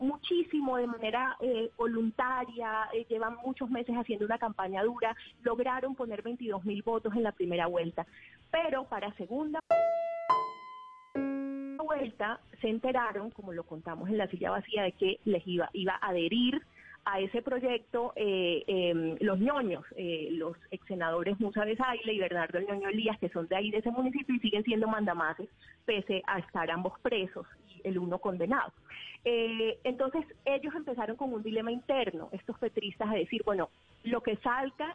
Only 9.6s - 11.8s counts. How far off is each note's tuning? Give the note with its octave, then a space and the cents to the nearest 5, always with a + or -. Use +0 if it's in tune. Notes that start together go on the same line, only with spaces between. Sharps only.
E5 +30
C6 -45
C#4 -25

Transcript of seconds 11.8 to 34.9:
vuelta se enteraron, como lo contamos en la silla vacía, de que les iba, iba a adherir a ese proyecto eh, em, los ñoños, eh, los ex senadores Musa de y Bernardo el ñoño Elías, que son de ahí de ese municipio y siguen siendo mandamases, pese a estar ambos presos y el uno condenado. Eh, entonces ellos empezaron con un dilema interno, estos petristas, a decir, bueno, lo que salga